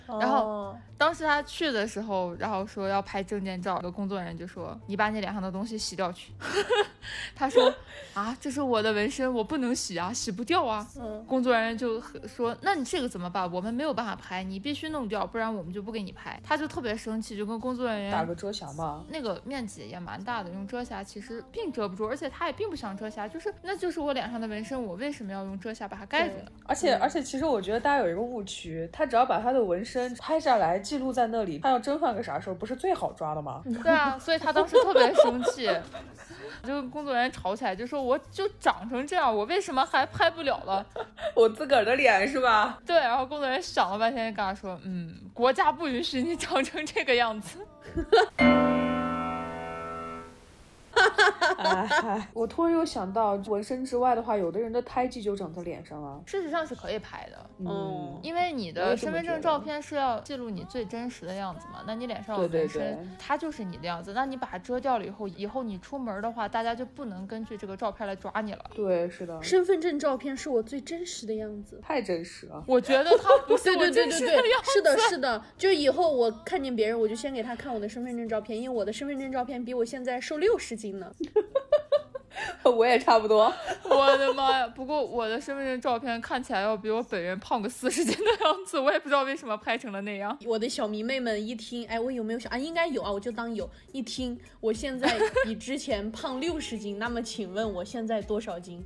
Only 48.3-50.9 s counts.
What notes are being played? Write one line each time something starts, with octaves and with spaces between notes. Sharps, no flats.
E2 C4 D4 F#5 C7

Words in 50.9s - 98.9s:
哎，我突然又想到，纹身之外的话，有的人的胎记就长在脸上了。事实上是可以拍的，嗯因为你的身份证照片是要记录你最真实的样子嘛。那你脸上有对对纹身，对它就是你的样子。那你把它遮掉了以后，以后你出门的话，大家就不能根据这个照片来抓你了。对，是的，身份证照片是我最真实的样子。太真实了。我觉得它不是对我对对对对真实的样，是的，是的。就以后我看见别人，我就先给他看我的身份证照片，因为我的身份证照片比我现在瘦六十斤呢。我也差不多。我的妈呀！不过我的身份证照片看起来要比我本人胖个四十斤的样子，我也不知道为什么拍成了那样。我的小迷妹们一听，哎，我有没有小啊？应该有啊，我就当有。一听我现在比之前胖六十斤，那么请问我现在多少斤？